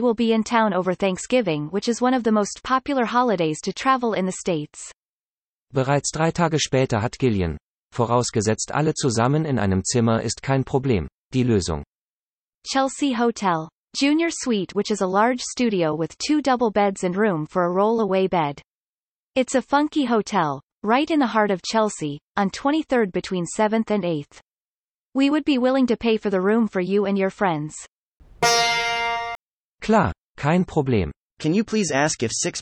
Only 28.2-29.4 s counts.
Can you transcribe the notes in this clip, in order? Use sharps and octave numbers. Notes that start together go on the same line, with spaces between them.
A#3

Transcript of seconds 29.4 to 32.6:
Klar, kein Problem. Can you please ask if six